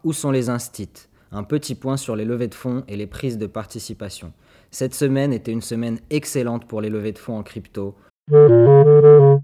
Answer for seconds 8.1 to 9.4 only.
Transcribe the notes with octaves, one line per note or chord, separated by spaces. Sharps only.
D3
A#2
C#3
D3
D3
C#3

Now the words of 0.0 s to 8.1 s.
où sont les instits? Un petit point sur les levées de fonds et les prises de participation. Cette semaine était une semaine excellente pour les levées de fonds en crypto.